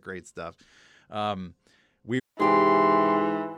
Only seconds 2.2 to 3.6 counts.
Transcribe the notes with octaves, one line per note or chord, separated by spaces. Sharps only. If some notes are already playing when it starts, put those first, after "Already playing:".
G#2 C3 E3 G4 G#4 C6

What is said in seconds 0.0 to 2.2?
great stuff, um, we